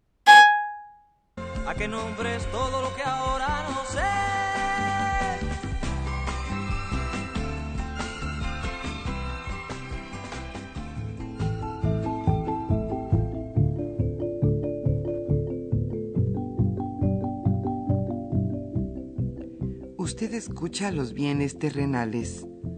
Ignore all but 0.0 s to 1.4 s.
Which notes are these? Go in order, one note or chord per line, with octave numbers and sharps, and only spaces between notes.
G#5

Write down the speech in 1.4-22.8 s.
a que nombres todo lo que ahora no sé. Usted escucha los bienes terrenales.